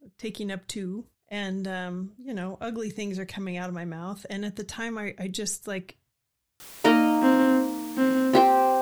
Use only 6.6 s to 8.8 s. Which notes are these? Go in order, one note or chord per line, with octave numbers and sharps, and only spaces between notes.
A#3 D#4 A#4 D#5
C4
C4
C4 G4 C5